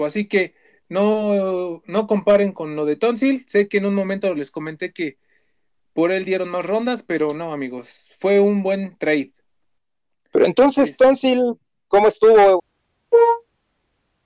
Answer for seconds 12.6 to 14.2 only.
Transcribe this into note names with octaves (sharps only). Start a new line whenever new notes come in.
A#4